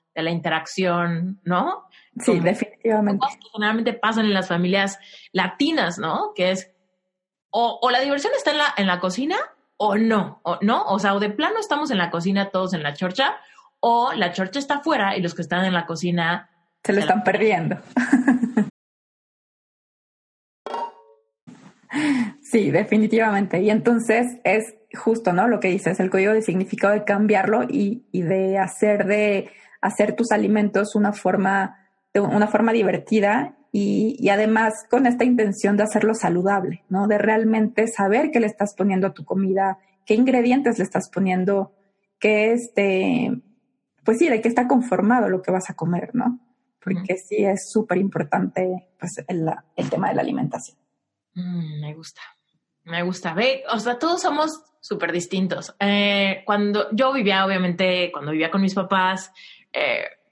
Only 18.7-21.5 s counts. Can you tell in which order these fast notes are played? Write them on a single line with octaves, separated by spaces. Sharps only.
A4 C#5 A#5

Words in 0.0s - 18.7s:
de la interacción, ¿no? Sí, definitivamente. Cosas que generalmente pasan en las familias latinas, ¿no? Que es o, o, la diversión está en la, en la cocina o no, o no, o sea, o de plano estamos en la cocina todos en la chorcha, o la chorcha está afuera y los que están en la cocina se lo están perdiendo.